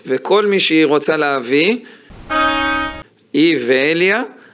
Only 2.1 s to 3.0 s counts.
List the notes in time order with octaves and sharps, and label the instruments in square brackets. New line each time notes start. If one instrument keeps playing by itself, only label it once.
[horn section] C#4 D#4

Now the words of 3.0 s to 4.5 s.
היא ואליה,